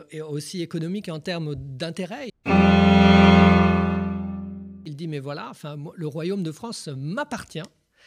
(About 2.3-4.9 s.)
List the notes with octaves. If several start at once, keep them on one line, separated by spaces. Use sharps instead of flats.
F2 G3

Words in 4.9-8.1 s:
Il dit, mais voilà, le royaume de France m'appartient.